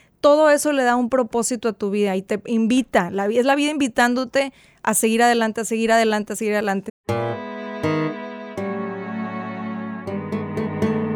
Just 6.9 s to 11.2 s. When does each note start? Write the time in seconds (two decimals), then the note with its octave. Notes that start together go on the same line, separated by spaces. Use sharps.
7.09 A#2 G#3 B3 E4
7.83 D#3
8.57 A2 F#3 G3 A3 C#4 F#4
10.07 G2 D#3 G3 G#3 B3
10.32 A3
10.57 A3
10.82 A3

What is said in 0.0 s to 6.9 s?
todo eso le da un propósito a tu vida y te invita, la, es la vida invitándote a seguir adelante, a seguir adelante, a seguir adelante.